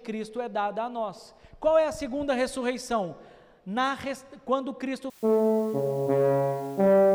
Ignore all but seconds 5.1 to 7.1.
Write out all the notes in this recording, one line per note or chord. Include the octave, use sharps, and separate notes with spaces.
A3
C#3
C#3
G3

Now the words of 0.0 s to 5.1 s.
Cristo é dada a nós. Qual é a segunda ressurreição? Na, quando Cristo